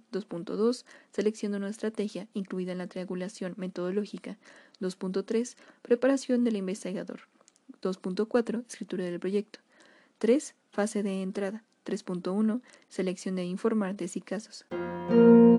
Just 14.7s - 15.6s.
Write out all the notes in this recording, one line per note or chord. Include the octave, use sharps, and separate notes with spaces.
F2 F4
F3 A#3 A#4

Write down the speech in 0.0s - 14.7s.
2.2 Selección de una estrategia incluida en la triangulación metodológica. 2.3 Preparación del investigador. 2.4 Escritura del proyecto. 3. Fase de entrada. 3.1 Selección de informantes y casos.